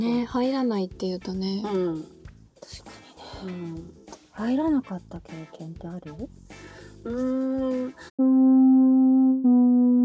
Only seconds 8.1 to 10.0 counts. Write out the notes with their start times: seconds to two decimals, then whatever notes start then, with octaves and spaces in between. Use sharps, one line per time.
8.19 C4
9.44 B3